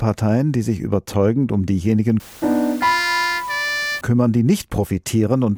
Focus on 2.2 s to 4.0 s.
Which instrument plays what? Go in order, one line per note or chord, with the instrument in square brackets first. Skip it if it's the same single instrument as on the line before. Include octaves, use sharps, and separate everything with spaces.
[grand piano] B3 D4 D#4
[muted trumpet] F4 [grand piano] B5
[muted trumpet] D5